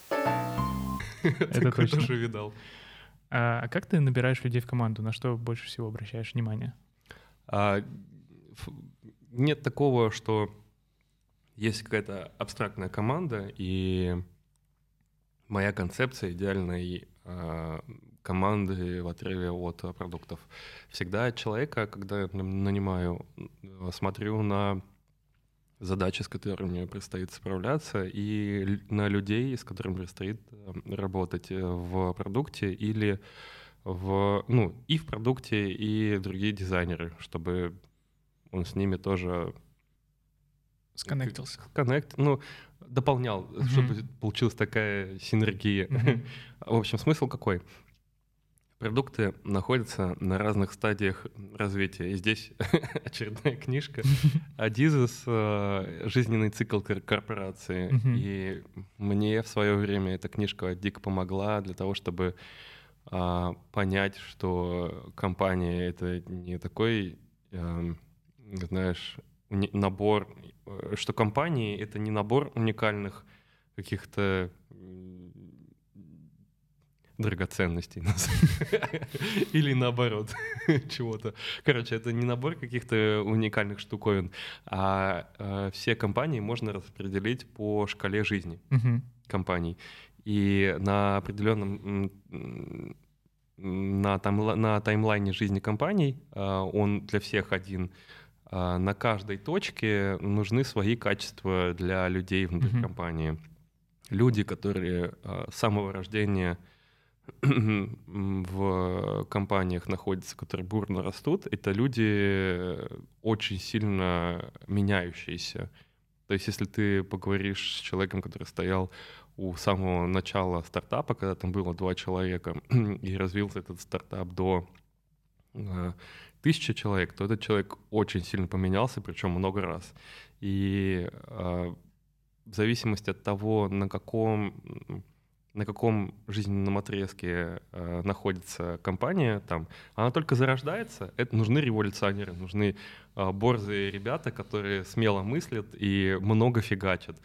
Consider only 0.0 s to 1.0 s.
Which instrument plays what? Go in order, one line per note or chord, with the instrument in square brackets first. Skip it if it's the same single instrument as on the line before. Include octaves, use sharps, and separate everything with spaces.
[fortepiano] C#4 D4 A4
B1 A5
[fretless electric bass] C2 [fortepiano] C6